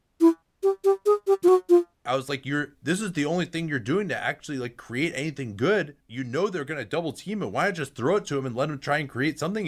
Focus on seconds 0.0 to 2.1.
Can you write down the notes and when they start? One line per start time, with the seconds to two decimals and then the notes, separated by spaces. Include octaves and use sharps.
0.21 E4
0.63 G4
0.84 G4
1.06 G#4
1.27 G4
1.44 F4
1.48 F#4
1.69 F4